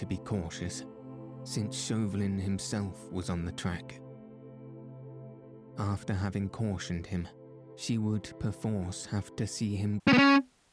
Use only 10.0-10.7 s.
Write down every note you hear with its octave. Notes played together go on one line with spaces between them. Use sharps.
C#4
B3
C#4